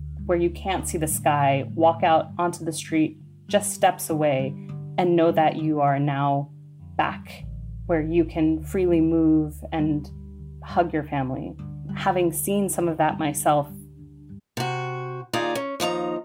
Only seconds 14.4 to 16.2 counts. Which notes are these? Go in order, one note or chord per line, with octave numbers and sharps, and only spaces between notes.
C3 F#4
D#2 D#4 F4 G#4 D5 A#5
C#4
D#2 F3 D#4 A#5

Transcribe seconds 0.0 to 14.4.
where you can't see the sky, walk out onto the street just steps away, and know that you are now back where you can freely move and hug your family. Having seen some of that myself,